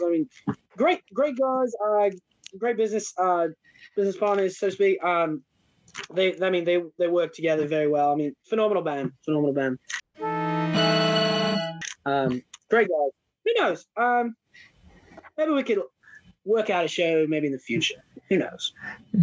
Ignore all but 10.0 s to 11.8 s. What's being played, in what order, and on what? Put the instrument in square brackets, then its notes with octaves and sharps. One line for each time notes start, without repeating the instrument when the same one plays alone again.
[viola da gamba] E3 D#4 [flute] A4
[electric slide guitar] G3 A3 A4 [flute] E5 [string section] G#5 F#6